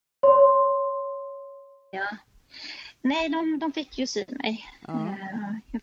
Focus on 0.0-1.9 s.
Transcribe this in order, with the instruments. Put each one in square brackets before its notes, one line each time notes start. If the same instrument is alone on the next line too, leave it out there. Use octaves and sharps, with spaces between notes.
[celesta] C#5 C6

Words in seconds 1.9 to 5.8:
jag. Nej, de, de fick ju sy mig. Ja. Eh, Jag